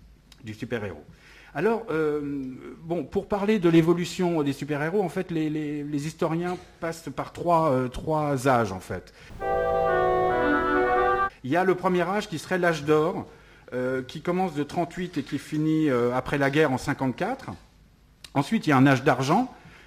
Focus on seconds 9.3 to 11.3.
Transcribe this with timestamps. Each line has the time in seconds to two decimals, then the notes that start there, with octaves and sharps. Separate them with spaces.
9.41 A2 E3 G4
9.55 G4
9.70 G4
9.86 F#4
10.29 B2 E4
10.41 D4
10.52 E4
10.63 D4
10.74 F#4
10.85 F#4
10.96 G4
11.07 G4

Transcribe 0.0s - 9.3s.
du super-héros. Alors, euh, pour parler de l'évolution des super-héros, en fait, les, historiens passent par euh, trois, âges, en fait.